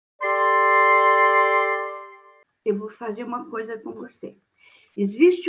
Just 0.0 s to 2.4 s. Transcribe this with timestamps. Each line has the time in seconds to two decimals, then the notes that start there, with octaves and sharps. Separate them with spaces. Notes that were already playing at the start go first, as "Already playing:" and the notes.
0.22 G4 A4 D5 C6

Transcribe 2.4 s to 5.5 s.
eu vou fazer uma coisa com você. Existe